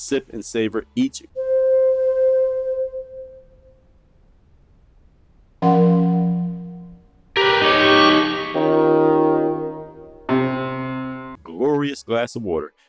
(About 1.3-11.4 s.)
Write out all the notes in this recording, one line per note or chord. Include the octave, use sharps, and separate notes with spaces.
C5
F3 C#4 A#4 F5 F#5 C6
G4 A#4 B4
D#4 C#5
G4 C#6
D#3 C#4 F4 G4
C3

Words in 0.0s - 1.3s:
sip and savor each